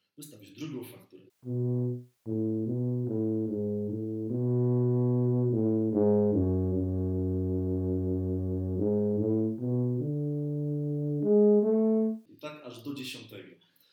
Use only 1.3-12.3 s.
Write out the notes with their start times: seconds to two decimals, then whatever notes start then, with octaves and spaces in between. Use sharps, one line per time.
1.45 B2
2.27 A2
2.67 B2
3.07 A2
3.48 G#2
3.90 A2
4.30 B2
5.52 A2
5.93 G#2
6.33 F#2
6.74 F#2
8.78 G#2
9.19 A2
9.60 B2
10.00 D3
11.23 G#3
11.63 A3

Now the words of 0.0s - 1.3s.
wystawisz drugą fakturę?